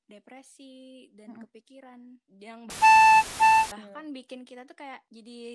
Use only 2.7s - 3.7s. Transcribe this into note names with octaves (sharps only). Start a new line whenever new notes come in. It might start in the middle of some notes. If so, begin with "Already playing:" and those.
A5
A5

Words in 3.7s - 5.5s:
bahkan bikin kita tuh kayak jadi